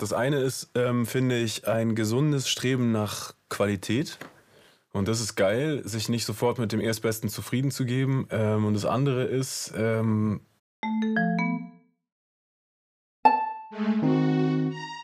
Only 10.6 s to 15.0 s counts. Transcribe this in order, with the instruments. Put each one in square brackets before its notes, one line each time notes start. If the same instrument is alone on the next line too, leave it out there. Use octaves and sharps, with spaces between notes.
[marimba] A3
A4
F3
B3
[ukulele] A5
[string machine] G#3 A3
[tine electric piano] D#3 C4 D#4 [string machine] F#4
[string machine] A#5